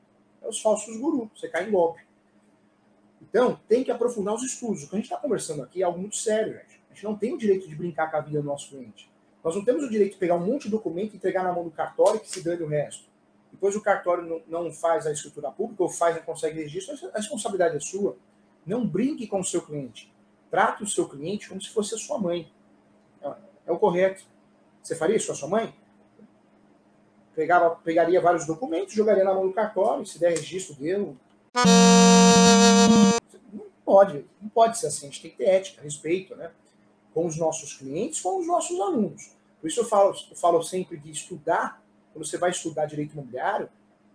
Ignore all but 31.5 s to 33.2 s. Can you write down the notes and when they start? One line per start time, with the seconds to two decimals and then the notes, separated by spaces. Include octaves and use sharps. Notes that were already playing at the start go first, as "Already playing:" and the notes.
31.57 B3
31.65 F#3 A#3
32.36 F#3
32.47 G3
32.87 A3 A#3
32.96 G#3
33.03 G3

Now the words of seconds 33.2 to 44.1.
Não pode, não pode ser assim. A gente tem que ter ética, respeito, né? Com os nossos clientes, com os nossos alunos. Por isso eu falo, eu falo sempre de estudar, quando você vai estudar direito imobiliário,